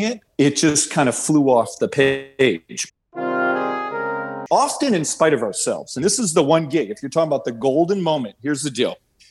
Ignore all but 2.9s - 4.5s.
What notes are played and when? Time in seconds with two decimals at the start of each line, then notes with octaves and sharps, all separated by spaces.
3.15 C3 D#3 G3 C4 F4
3.52 G#4
3.90 C#3 G#3 C4 A#4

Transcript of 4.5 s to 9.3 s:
Often in spite of ourselves. And this is the one gig. If you're talking about the golden moment here's the deal.